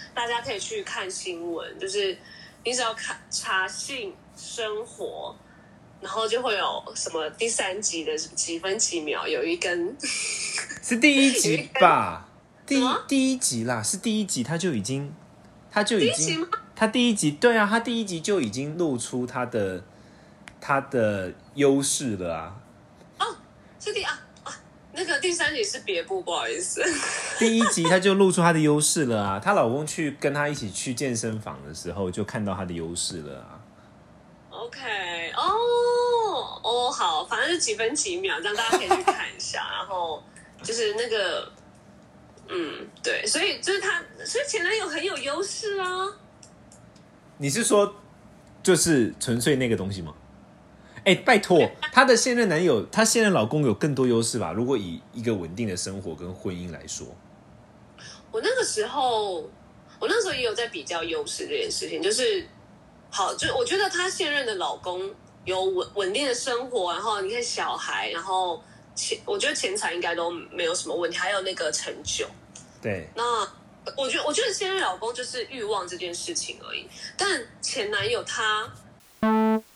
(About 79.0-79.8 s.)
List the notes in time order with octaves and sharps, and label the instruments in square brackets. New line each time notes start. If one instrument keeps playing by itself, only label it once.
[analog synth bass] A3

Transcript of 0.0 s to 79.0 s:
大家可以去看新闻，就是你只要看查性生活。然后就会有什么第三集的几分几秒有一根是第一集吧？第一第一集啦，是第一集他就已经，他就已经？他第一集对啊，他第一集就已经露出他的他的优势了啊。哦是第啊啊，那个第三集是别部，不好意思。第一集她就露出她的优势了啊！她老公去跟她一起去健身房的时候，就看到她的优势了啊！OK，哦哦，好，反正是几分几秒，这样大家可以去看一下。然后就是那个，嗯，对，所以就是他，所以前男友很有优势啊。你是说，就是纯粹那个东西吗？哎、拜托，她的现任男友，她现任老公有更多优势吧？如果以一个稳定的生活跟婚姻来说，我那个时候，我那时候也有在比较优势这件事情，就是好，就我觉得她现任的老公有稳稳定的生活，然后你看小孩，然后钱，我觉得钱财应该都没有什么问题，还有那个成就。对，那我觉得，我觉得现任老公就是欲望这件事情而已，但前男友他